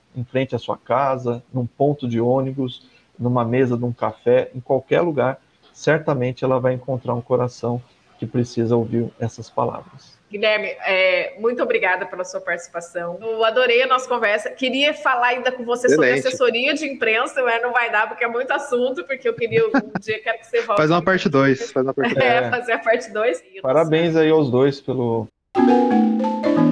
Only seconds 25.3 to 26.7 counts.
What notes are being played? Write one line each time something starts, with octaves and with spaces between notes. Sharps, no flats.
B3 C#4 F4 F#4 G5
A#4 B4 F#5 G#5
A3 D#4 F#5
C5 A5
D4 E4 C5 D5 D#5
E3 B3 D4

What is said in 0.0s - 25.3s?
em frente à sua casa, num ponto de ônibus, numa mesa de um café, em qualquer lugar certamente ela vai encontrar um coração que precisa ouvir essas palavras. Guilherme, é, muito obrigada pela sua participação. Eu adorei a nossa conversa. Queria falar ainda com você Excelente. sobre assessoria de imprensa, mas não vai dar porque é muito assunto, porque eu queria um dia quero que você volte. Faz uma parte 2. Faz uma parte É, é, fazer a parte 2. Parabéns aí aos dois pelo,